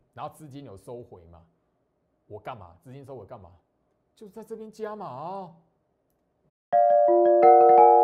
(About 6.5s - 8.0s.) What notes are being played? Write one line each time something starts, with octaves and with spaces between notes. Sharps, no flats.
D5 F5
D5
F4
D5
A#4 F#5
A#4
F#5
A#4 G#5